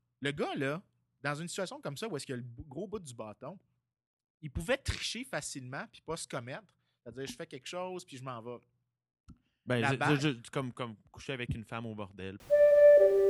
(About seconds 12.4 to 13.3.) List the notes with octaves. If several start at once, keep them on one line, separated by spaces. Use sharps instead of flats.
D5
D5
G4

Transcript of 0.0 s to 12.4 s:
le gars, là, dans une situation comme ça, où est-ce qu'il y a le gros bout du bâton, il pouvait tricher facilement puis pas se commettre. C'est-à-dire, je fais quelque chose puis je m'en vais. Ben, La je- bague- je- je- comme, comme coucher avec une femme au bordel.